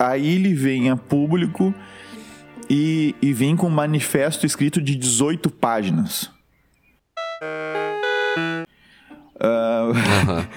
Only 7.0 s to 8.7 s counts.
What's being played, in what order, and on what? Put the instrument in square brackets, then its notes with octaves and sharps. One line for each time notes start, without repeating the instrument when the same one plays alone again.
[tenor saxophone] E5
D#3
[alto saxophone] G#4
[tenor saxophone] B4
[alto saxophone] E3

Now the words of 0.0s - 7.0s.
Aí ele vem a público e, e vem com um manifesto escrito de 18 páginas.